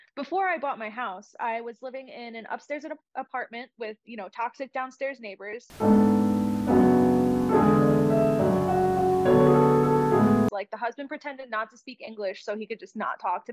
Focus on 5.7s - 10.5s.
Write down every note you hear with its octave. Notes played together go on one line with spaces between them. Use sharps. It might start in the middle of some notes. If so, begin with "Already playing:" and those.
G#2 G#3 B3 D4 A4
F#2 C#3 F#3 B3 D4
A4
E2 D3 G#3 D4 G#4
D5
E5
F#2 C#3 F#3 D5
F#4
F#4
D3 F#3 B3 D4 C#5
G#4
A4
A4
A2 G#3 B3 G#4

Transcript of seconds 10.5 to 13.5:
Like the husband pretended not to speak english so he could just not talk to